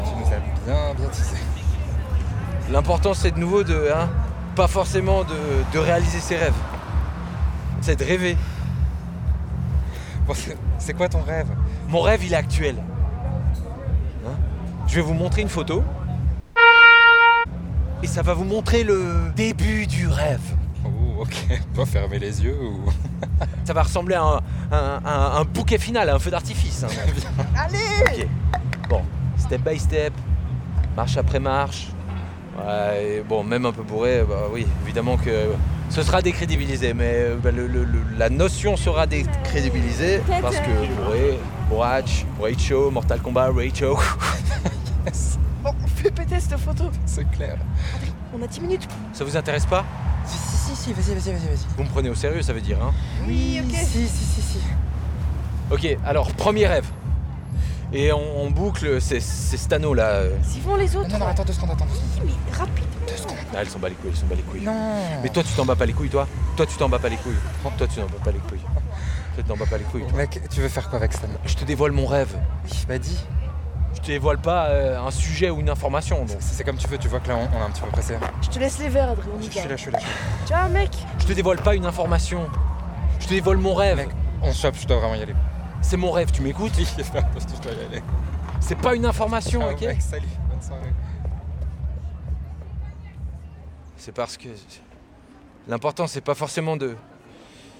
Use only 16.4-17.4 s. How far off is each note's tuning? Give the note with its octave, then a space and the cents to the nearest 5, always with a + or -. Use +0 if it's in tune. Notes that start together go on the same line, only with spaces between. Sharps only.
A#4 +0